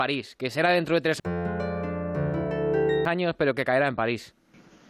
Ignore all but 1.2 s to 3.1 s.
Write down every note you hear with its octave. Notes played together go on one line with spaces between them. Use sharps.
F2
G#3
D5
D4
D2
E4
A4
G4
A#6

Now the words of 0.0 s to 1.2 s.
París, que será dentro de tres